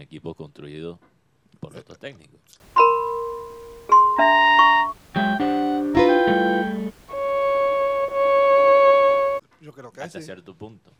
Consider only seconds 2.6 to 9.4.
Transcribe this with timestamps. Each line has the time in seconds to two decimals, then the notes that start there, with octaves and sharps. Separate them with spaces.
2.76 A#4 B5 C6
3.89 G#4 C6
4.18 D4 E5 A#5
4.59 C#6
5.16 F#3 G#3 E5 G5
5.40 D4 G4 C5 F#5
5.95 E4 F4 B4 A#5
6.09 G5
6.27 G3 A3
7.15 C#5
8.12 C#5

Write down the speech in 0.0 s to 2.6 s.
equipo construido por otros técnicos.